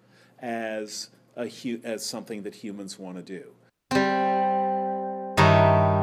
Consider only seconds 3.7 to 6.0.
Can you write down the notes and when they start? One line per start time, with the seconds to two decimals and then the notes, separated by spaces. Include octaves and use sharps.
3.91 G3 C4
5.37 G2 D#3 D#4 E4 C#5 A#5